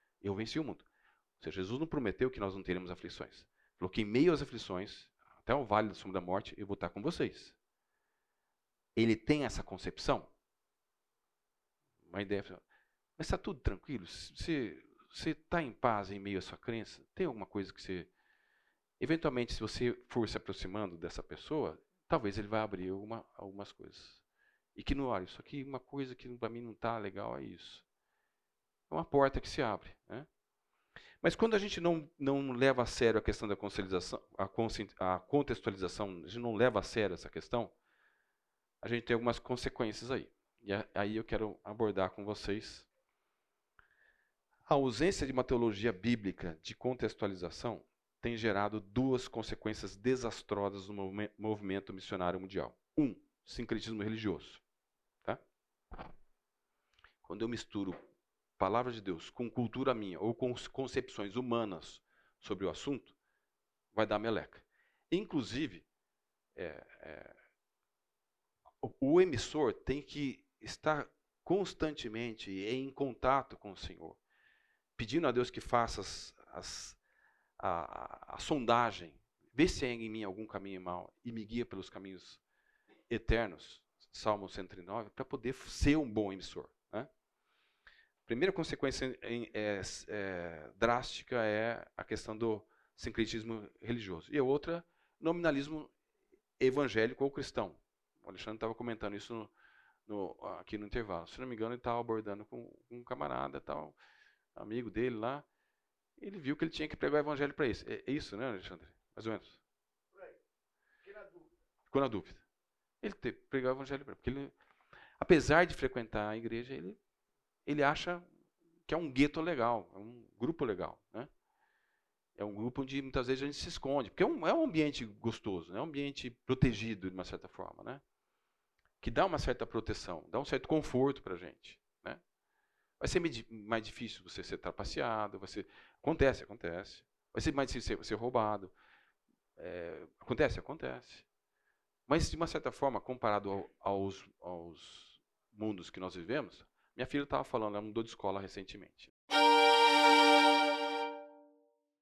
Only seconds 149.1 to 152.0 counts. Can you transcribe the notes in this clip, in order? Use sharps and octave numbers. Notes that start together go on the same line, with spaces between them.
D4 A#4 G5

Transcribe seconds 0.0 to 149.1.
Eu venci o mundo. Ou seja, Jesus não prometeu que nós não teremos aflições. Falou que em meio às aflições, até o vale da sombra da morte, eu vou estar com vocês ele tem essa concepção? Uma ideia. Mas está tudo tranquilo? Você está em paz em meio à sua crença? Tem alguma coisa que você. Eventualmente, se você for se aproximando dessa pessoa, talvez ele vai abrir alguma, algumas coisas. E que não, olha, isso aqui, uma coisa que para mim não está legal é isso. É uma porta que se abre. Né? Mas quando a gente não, não leva a sério a questão da a, a contextualização, a gente não leva a sério essa questão, a gente tem algumas consequências aí. E aí eu quero abordar com vocês. A ausência de uma teologia bíblica de contextualização tem gerado duas consequências desastrosas no movimento missionário mundial. Um, sincretismo religioso. Tá? Quando eu misturo palavra de Deus com cultura minha ou com concepções humanas sobre o assunto, vai dar meleca. Inclusive, é, é, o emissor tem que estar constantemente em contato com o Senhor, pedindo a Deus que faça as, as, a, a, sondagem, vê se há em mim algum caminho mau e me guia pelos caminhos eternos, Salmo 109, para poder ser um bom emissor. Né? Primeira consequência é, é, drástica é a questão do sincretismo religioso. E a outra, nominalismo evangélico ou cristão. O Alexandre estava comentando isso no, no, aqui no intervalo. Se não me engano, ele estava abordando com, com, um camarada, tal, amigo dele lá. Ele viu que ele tinha que pregar o evangelho para isso. É, é, isso, né, Alexandre? Mais ou menos. Ficou na dúvida. Ficou na dúvida. Ele teve que pregar o evangelho para ele. Porque ele, apesar de frequentar a igreja, ele, ele acha que é um gueto legal, é um grupo legal, né? É um grupo onde muitas vezes a gente se esconde, porque é um, é um ambiente gostoso, né? é um ambiente protegido de uma certa forma, né? que dá uma certa proteção, dá um certo conforto para a gente. Vai ser mais difícil você ser trapaceado, você acontece, acontece. Vai ser mais difícil ser, ser roubado. É, acontece, acontece. Mas, de uma certa forma, comparado ao, aos, aos mundos que nós vivemos, minha filha estava falando, ela mudou de escola recentemente.